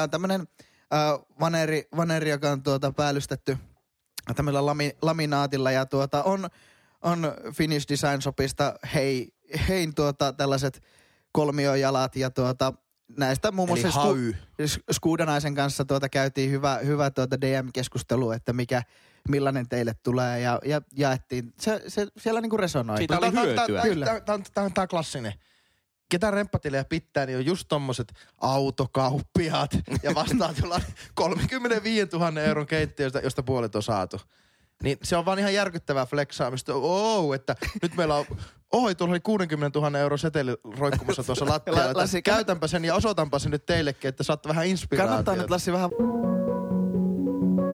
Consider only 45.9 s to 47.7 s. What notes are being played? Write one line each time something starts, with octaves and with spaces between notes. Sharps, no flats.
A#4
A#3 B4
F#3 C#5
F#3 B4
F#3 A#4
F#3 G#4
C#4
B4
F#3
C#5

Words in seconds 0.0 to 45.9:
on tämmöinen äh, vaneri, vaneri, joka on tuota päällystetty tämmöisellä lami, laminaatilla ja tuota on, on Finnish Design Shopista hei, hein tuota tällaiset kolmiojalat ja tuota näistä muun muassa hay. Sk- Skuudanaisen kanssa tuota käytiin hyvä, hyvä tuota DM-keskustelu, että mikä, millainen teille tulee ja, ja jaettiin. Se, se siellä niinku resonoi. Siitä oli hyötyä. Tää on klassinen. Ketä remppatilejä pitää, niin on just tommoset autokauppiaat ja vastaat jolla 35 000 euron keittiöstä, josta puolet on saatu. Niin se on vaan ihan järkyttävää flexaamista. Oh, että nyt meillä on, oi, tuolla oli 60 000 euro seteli roikkumassa tuossa lattialla. La- Lassi, että käytänpä sen ja osoitanpa sen nyt teillekin, että saatte vähän inspiraatiota. Kannattaa nyt Lassi vähän